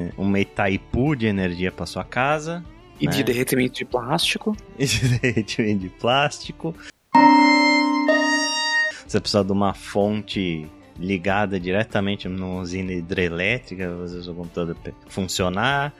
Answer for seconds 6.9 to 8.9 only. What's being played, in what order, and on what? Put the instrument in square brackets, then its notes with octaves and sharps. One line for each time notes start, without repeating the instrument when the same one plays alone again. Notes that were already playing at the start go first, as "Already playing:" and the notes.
[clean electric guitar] C4 D4 [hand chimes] A#5 [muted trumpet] C6
[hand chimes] D#5 [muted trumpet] A#5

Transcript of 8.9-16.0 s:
Você precisa de uma fonte ligada diretamente numa usina hidrelétrica, fazer o seu computador funcionar.